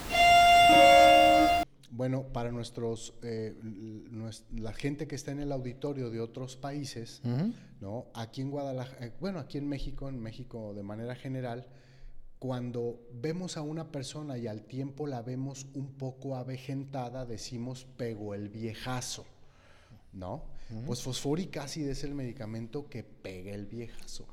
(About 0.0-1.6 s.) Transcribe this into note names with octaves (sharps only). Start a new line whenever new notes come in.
F5
D#4 C#5